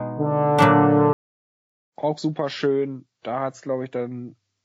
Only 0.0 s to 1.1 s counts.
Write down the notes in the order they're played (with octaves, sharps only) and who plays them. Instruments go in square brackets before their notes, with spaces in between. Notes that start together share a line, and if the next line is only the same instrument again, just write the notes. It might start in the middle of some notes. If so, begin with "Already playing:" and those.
Already playing: [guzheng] B2 G#3 D#4
[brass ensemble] D3
[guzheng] A#2 F#3 D4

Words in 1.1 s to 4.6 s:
Auch super schön. Da hat's, glaube ich, dann